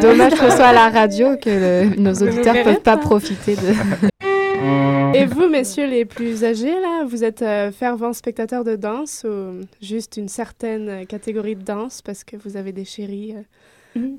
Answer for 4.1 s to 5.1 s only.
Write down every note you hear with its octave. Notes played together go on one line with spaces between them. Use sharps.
G4
C#3